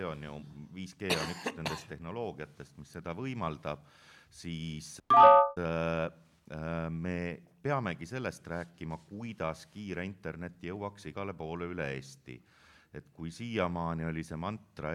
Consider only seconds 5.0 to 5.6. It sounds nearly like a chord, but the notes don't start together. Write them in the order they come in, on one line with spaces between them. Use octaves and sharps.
D6 F5 A5 D#6 C#5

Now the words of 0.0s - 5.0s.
on ju, 5G on üks nendest tehnoloogiatest, mis seda võimaldab siis